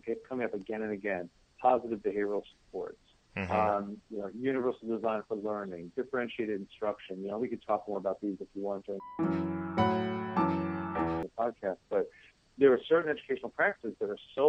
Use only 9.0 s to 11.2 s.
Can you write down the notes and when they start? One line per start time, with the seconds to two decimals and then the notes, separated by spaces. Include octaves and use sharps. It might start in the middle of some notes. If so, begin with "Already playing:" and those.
Already playing: B5
9.19 F#2 E3
9.77 A2 F#3 F#5 B5
10.36 F#2 E3 A5 D6
10.95 E2 E3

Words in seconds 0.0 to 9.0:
kept coming up again and again. Positive behavioral supports. Mm-hmm. Um, you know, universal design for learning, differentiated instruction. You know, we could talk more about these if you want during